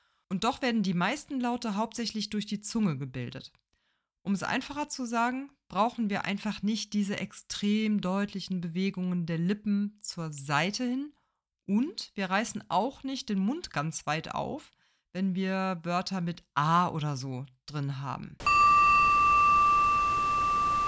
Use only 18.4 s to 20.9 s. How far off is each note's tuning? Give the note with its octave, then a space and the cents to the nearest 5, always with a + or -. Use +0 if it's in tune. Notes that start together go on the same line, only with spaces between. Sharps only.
D6 +0